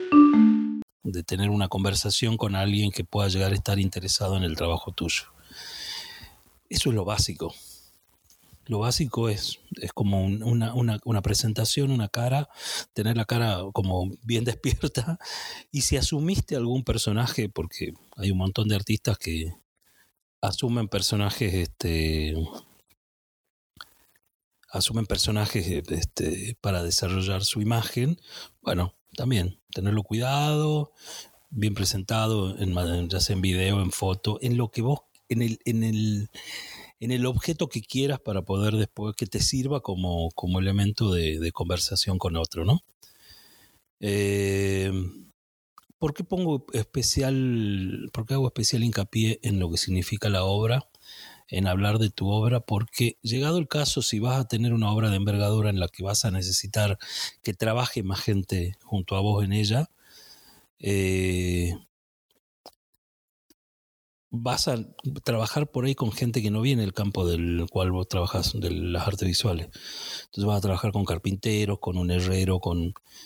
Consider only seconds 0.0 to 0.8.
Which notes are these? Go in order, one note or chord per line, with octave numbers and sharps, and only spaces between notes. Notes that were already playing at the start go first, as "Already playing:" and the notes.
Already playing: F#4
D4
A3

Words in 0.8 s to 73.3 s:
tener una conversación con alguien que pueda llegar a estar interesado en el trabajo tuyo. Eso es lo básico. Lo básico es, es como una, una, presentación, una cara, tener la cara como bien despierta. Y si asumiste algún personaje, porque hay un montón de artistas que asumen personajes este, asumen personajes este, para desarrollar su imagen, bueno, también tenerlo cuidado, bien presentado, en, ya sea en video, en foto, en lo que vos, en el, en el, en el objeto que quieras para poder después que te sirva como, como elemento de, conversación con otro, ¿no? Eh, ¿Por qué pongo especial, por qué hago especial hincapié en lo que significa la obra? En hablar de tu obra, porque llegado el caso, si vas a tener una obra de envergadura en la que vas a necesitar que trabaje más gente junto a vos en ella, eh, vas a trabajar por ahí con gente que no viene del campo del cual vos trabajas, de las artes visuales. Entonces vas a trabajar con carpinteros, con un herrero, con